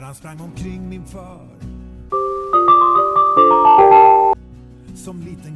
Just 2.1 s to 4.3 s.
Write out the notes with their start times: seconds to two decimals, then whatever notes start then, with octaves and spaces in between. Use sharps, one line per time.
2.12 G4 C5 D6
2.53 F4 A#4 D5 D#6
2.68 D6
2.81 C6
2.95 G4 D5 D#6
3.16 D6
3.36 D4 F4 A4 C5 D6
3.51 A#5
3.65 A5
3.78 G4 A#4 D5 G5
3.91 A5
4.04 G5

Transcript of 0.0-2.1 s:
han sprang omkring min far